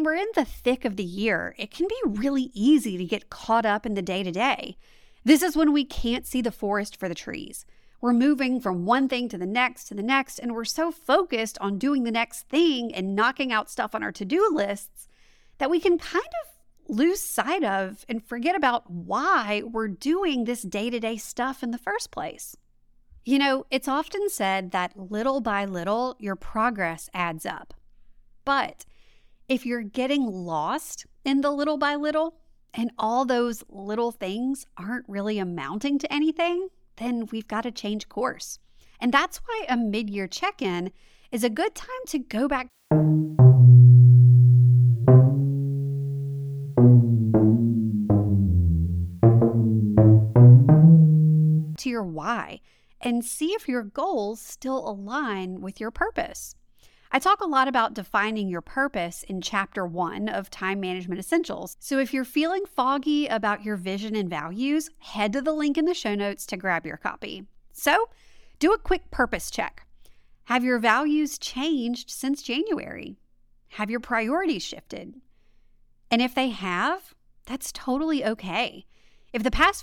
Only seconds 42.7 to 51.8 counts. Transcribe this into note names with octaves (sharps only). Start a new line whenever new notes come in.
D#3
C3
B2
A#2
C#3
C3
C#3
B2
A#2
A2
A2
A#2
A2
G#2
G#2
G2
F2
E2
F2
A#2
A#2
A2
G#2
A2
B2
C#3
D#3
E3
D#3